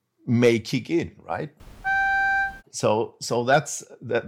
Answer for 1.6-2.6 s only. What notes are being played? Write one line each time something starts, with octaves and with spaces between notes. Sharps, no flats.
G5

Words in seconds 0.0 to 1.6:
may kick in, right?